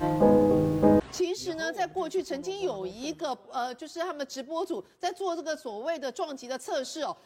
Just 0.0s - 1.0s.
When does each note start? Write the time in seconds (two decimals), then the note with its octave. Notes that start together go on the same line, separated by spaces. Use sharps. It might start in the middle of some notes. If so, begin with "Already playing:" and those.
Already playing: D#3 F3
0.20 G#3 B3 D#4
0.51 D#3
0.82 G#3 B3 D#4